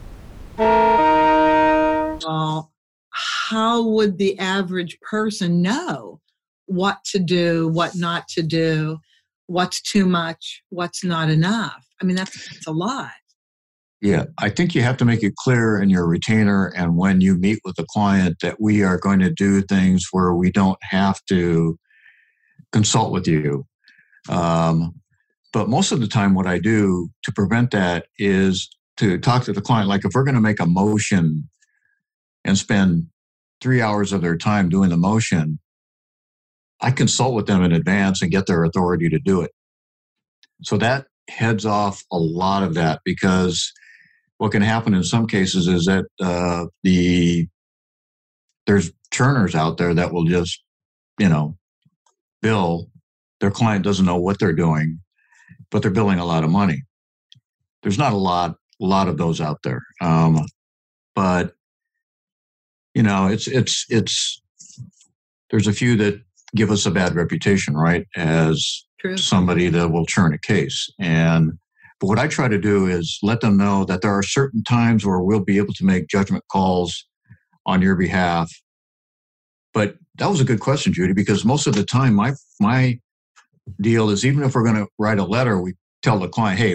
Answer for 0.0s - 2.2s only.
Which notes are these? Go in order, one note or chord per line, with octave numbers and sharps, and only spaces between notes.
A3 A#4
D#4